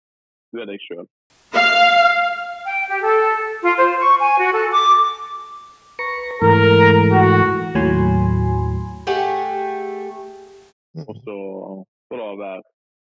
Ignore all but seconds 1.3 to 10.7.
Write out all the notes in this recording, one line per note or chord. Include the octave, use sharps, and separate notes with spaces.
F5
G5
G4
A4
F4
C5
C#6
G#5
F#4
A4
D6
B4 A#5 C#6
G#2 E3 A3 A#4
F#4
D#2 A2 F#3 G#5 B5 C6
A3 G4 G#4 F#5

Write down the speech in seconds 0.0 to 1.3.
du er deg sjøl.